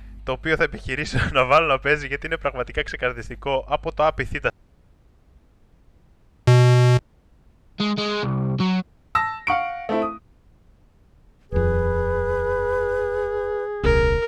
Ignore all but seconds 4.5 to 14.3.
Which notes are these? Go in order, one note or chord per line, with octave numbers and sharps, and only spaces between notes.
B2
G#3
G#3
C2
F#3
A5 E6 A#6
F5 F#5 C#6 D7
A3 C4 E4
D#6
D#1 F2 G#4 B4
D#1 C2 A#4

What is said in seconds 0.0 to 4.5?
το οποίο θα επιχειρήσω να βάλω να παίζει γιατί είναι πραγματικά ξεκαρδιστικό από το απειθήτα